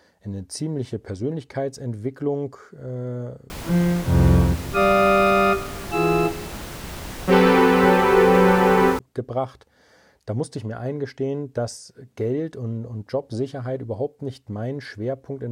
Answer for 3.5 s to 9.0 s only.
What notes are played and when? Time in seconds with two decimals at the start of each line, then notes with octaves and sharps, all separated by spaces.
3.66 F3
4.07 C2 F2
4.74 G3 D5 F5 D#6
5.92 E3 F4 G#4 E6
7.27 F#3 C4 G4 A4 B4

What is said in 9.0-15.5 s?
gebracht. Da musste ich mir eingestehen, dass Geld und, und Jobsicherheit überhaupt nicht mein Schwerpunkt in